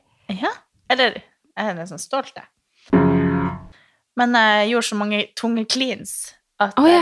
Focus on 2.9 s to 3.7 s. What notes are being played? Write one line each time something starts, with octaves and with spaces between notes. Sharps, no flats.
F#2 C#3 F3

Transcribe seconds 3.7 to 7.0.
Men jeg gjorde så mange tunge cleans at oh, ja.